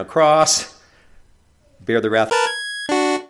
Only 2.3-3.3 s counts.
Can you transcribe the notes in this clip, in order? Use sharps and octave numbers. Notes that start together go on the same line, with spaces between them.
A#4 B4 A5
G#6
D4 F#4